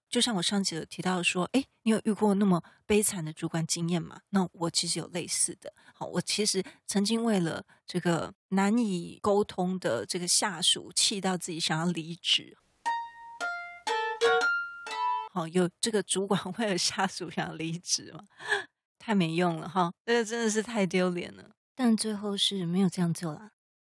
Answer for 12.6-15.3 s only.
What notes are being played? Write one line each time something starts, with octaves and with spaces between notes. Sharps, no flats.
A#5
F5
A4 A#4 A5
A#4 C#5 F5 F#5
F6
A4 B5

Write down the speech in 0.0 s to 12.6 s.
就像我上集有提到说，诶，你有遇过那么悲惨的主管经验吗？那我其实有类似的。好，我其实曾经为了这个难以沟通的这个下属，气到自己想要离职。